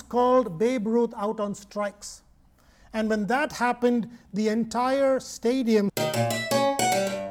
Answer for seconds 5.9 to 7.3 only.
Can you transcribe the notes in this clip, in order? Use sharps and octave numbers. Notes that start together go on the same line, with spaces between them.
D#3
A#2
E5
C#4
F#5
G3
G2